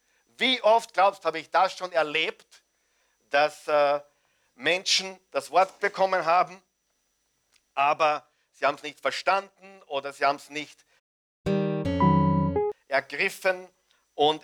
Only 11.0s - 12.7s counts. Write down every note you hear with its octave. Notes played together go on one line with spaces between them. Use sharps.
D#3 G3
F2 C#4
D#3 F#3 B5
G#4